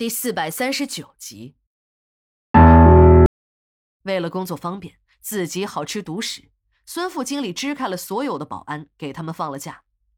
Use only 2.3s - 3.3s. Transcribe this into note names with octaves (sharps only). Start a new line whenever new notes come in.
E2 A5
B2